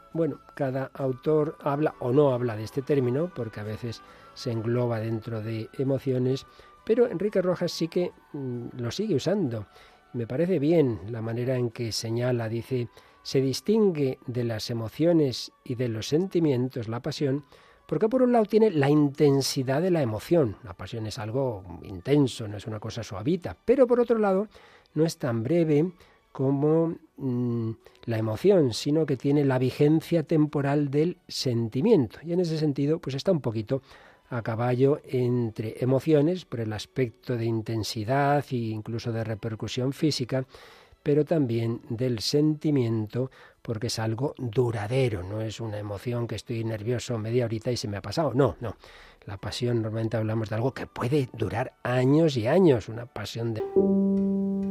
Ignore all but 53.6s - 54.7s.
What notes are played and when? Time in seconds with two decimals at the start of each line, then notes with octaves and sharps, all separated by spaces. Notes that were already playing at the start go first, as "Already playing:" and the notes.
Already playing: G4
53.76 G3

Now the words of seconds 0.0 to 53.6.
Bueno, cada autor habla o no habla de este término, porque a veces se engloba dentro de emociones, pero Enrique Rojas sí que mm, lo sigue usando. Me parece bien la manera en que señala, dice, se distingue de las emociones y de los sentimientos la pasión, porque por un lado tiene la intensidad de la emoción. La pasión es algo intenso, no es una cosa suavita, pero por otro lado no es tan breve como mm, la emoción, sino que tiene la vigencia temporal del sentimiento. Y en ese sentido, pues está un poquito a caballo entre emociones por el aspecto de intensidad e incluso de repercusión física, pero también del sentimiento porque es algo duradero, no es una emoción que estoy nervioso media horita y se me ha pasado, no, no. La pasión normalmente hablamos de algo que puede durar años y años, una pasión de